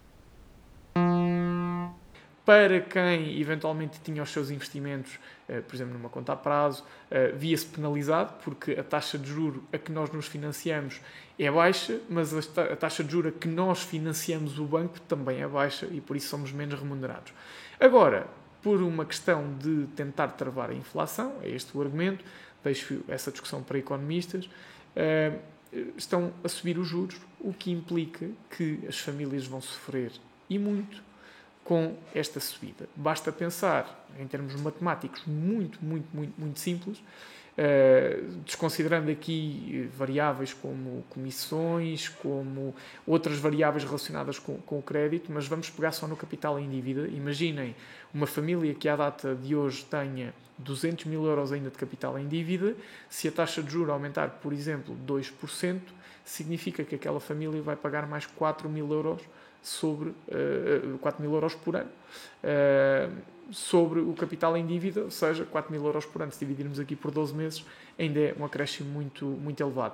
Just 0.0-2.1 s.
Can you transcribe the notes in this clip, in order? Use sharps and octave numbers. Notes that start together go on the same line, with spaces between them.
F3